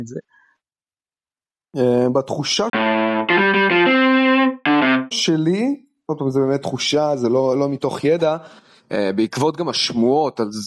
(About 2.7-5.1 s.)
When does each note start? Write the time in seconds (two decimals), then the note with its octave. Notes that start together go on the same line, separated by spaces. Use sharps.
2.74 A2
3.30 F3
3.38 G3
3.54 G3
3.71 F3
3.86 C4
4.67 D3
4.82 C3